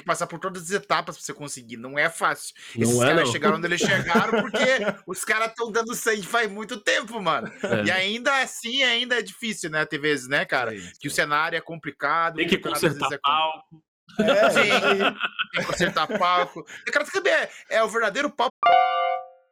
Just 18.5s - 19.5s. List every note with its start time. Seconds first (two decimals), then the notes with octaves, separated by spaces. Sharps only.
18.63 D6
18.66 F5
18.69 C5
18.72 F#5